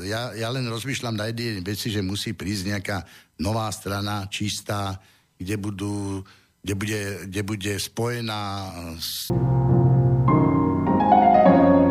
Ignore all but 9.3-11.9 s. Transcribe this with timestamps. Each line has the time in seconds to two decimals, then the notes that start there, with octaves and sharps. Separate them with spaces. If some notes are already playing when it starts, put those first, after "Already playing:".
Already playing: C2 A#2 F3
9.69 C2 A#2 F3
10.28 F#2 D#3 F#3 A#3 C6
10.87 G#2 F#3 C4 A#5
11.00 G#5
11.12 F#5
11.22 F5
11.34 D#5
11.45 F#2 F3 C4 C#5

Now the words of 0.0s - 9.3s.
Ja, ja len rozmýšľam na jednej veci, že musí prísť nejaká nová strana, čistá, kde budú kde bude, kde bude spojená